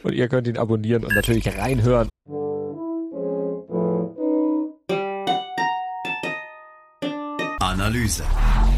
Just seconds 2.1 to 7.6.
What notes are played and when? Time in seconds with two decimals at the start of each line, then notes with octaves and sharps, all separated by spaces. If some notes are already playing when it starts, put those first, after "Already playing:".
2.27 G2 D3
2.71 E4
3.12 F2 G#3 C#4 G#4 C5
3.68 E2 A2 E3 F3 E4 A4
4.17 C#4 D#4 B4
4.89 G3
5.27 F#5
5.58 A#5
6.05 A5
6.23 D#5
7.02 D4
7.39 D#5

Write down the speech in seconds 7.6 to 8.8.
Analyse.